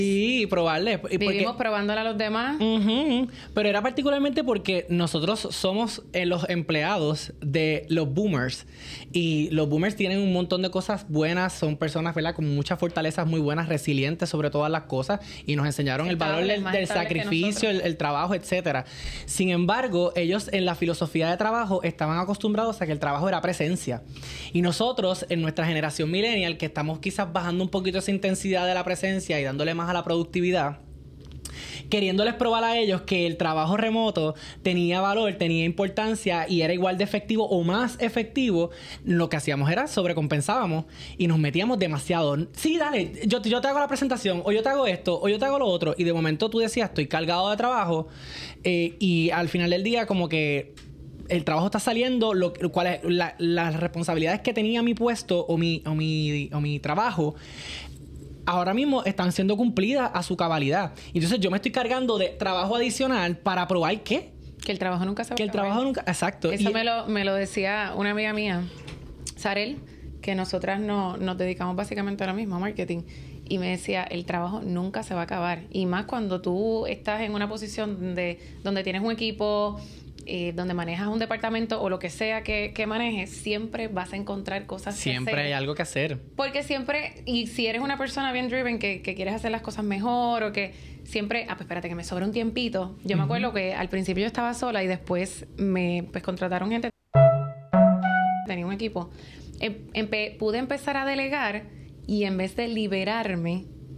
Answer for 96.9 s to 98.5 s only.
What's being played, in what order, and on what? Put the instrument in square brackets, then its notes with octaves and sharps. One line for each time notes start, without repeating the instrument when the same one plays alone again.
[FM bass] C#3 [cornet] E5
[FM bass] F#3 [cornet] E5
[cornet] F#5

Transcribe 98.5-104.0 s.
tenía un equipo. Em, pude empezar a delegar y en vez de liberarme,